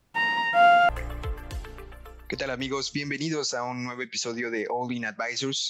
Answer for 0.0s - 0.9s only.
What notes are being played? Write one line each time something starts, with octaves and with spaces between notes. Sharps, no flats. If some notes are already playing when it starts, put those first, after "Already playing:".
A#5
F5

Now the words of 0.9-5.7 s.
¿Qué tal amigos? Bienvenidos a un nuevo episodio de All In Advisors.